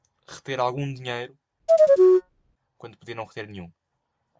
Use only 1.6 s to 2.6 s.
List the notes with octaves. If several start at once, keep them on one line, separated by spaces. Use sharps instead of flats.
E5
D#5
C#5
F#4